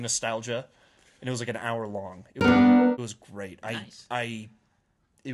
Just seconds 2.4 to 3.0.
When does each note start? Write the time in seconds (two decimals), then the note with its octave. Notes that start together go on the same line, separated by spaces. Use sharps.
2.41 A#4
2.44 B3
2.48 D4